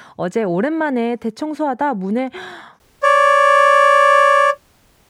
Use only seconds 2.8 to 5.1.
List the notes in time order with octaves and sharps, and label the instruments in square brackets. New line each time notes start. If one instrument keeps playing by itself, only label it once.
[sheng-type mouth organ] C#5 D5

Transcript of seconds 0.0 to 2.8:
어제 오랜만에 대청소하다 문에